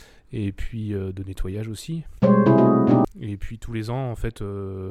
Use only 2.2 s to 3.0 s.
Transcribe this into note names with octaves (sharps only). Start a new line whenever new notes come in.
B2 G3 G#3 C5 C#5
C3 E4 G#4
A3 F#4 D#5
B2 B3 D4 D#4 G4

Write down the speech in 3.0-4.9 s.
Et puis tous les ans, en fait,